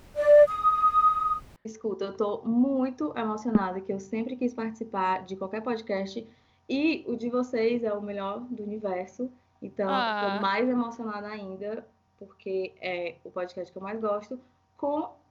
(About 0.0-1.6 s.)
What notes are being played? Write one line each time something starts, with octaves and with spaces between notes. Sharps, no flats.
D5
D#6